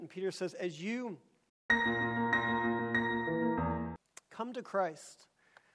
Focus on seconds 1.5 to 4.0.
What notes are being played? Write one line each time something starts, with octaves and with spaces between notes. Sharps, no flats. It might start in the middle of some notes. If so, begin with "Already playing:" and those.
A#3 A#6
A#2
A#2
A#3
A#2 A#6
A#3
A#2
A#2
A#3 A#6
A#3
E3
A#3
E2